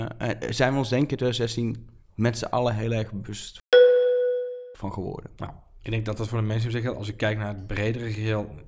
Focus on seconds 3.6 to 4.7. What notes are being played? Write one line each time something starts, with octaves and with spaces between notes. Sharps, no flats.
B4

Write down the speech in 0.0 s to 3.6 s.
eh, eh, zijn we ons denk ik in 2016 met z'n allen heel erg bewust